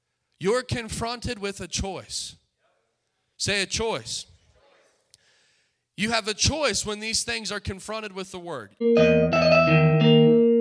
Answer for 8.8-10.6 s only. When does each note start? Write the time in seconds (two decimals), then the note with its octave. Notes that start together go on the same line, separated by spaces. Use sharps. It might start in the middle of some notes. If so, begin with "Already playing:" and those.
Already playing: A#3
8.97 E2 D#5
9.33 E2 E5
9.42 D#5
9.52 E5
9.67 D#3
10.01 A#3